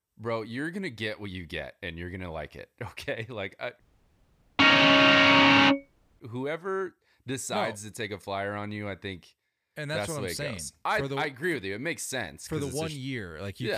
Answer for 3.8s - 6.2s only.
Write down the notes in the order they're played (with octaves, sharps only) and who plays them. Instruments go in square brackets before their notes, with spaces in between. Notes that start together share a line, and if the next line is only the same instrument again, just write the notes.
[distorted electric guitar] C#4 D#4